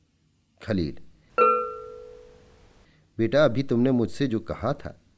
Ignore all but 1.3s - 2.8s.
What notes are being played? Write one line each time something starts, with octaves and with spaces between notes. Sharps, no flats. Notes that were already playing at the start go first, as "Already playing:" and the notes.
A4 B4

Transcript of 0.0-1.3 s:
खलील,